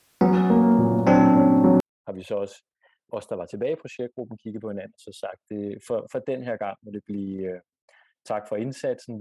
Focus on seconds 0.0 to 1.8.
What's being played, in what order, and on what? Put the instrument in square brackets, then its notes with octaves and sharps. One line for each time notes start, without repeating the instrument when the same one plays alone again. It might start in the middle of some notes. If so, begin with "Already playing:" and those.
[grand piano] F#3 [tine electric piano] B3 C#4
[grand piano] A#3
A#2
[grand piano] F#3 [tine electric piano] C4 D4
[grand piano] C#4
F#3